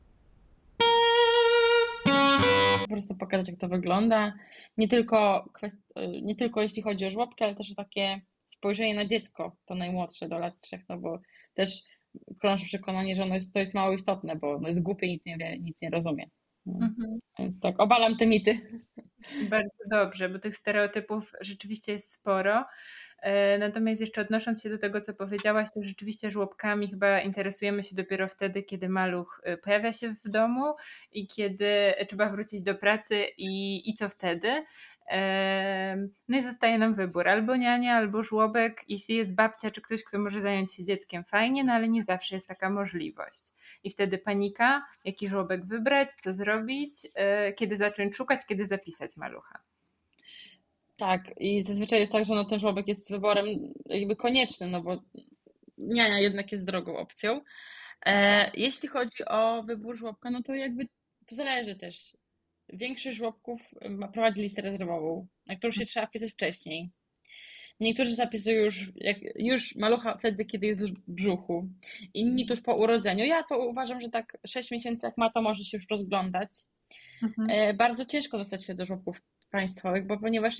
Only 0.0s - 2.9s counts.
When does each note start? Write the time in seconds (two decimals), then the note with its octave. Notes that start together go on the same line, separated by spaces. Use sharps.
0.81 A#4
2.07 C#4
2.39 G2 B4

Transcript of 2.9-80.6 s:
prostu pokazać, jak to wygląda. Nie tylko, nie tylko jeśli chodzi o żłobki, ale też o takie spojrzenie na dziecko, to najmłodsze do lat trzech, no bo też krąży przekonanie, że ono jest, to jest mało istotne, bo ono jest głupie i nic nie wie, nic nie rozumie. No. Mhm. Więc tak, obalam te mity. Bardzo dobrze, bo tych stereotypów rzeczywiście jest sporo. E, natomiast jeszcze odnosząc się do tego, co powiedziałaś, to rzeczywiście żłobkami chyba interesujemy się dopiero wtedy, kiedy maluch e, pojawia się w domu i kiedy trzeba wrócić do pracy i, i co wtedy. E, no i zostaje nam wybór, albo niania, albo żłobek. Jeśli jest babcia czy ktoś, kto może zająć się dzieckiem, fajnie, no ale nie zawsze jest taka możliwość. I wtedy panika, jaki żłobek wybrać, co zrobić, kiedy zacząć szukać, kiedy zapisać malucha. Tak, i zazwyczaj jest tak, że no, ten żłobek jest wyborem jakby koniecznym, no bo niania jednak jest drogą opcją. E, jeśli chodzi o wybór żłobka, no to jakby to zależy też. Większość żłobków ma prowadzi listę rezerwową, na którą się trzeba wpisać wcześniej. Niektórzy zapisują już, jak, już malucha wtedy, kiedy jest w brzuchu, inni tuż po urodzeniu. Ja to uważam, że tak 6 miesięcy jak ma, to może się już rozglądać. Mhm. E, bardzo ciężko dostać się do żłobków państwowych, bo ponieważ